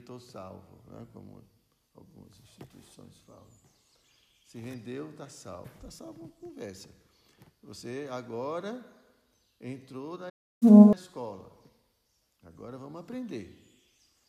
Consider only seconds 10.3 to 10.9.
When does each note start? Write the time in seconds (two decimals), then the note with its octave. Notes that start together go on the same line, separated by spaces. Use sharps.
10.62 A#3
10.68 G#3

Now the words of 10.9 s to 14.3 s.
escola. Agora vamos aprender.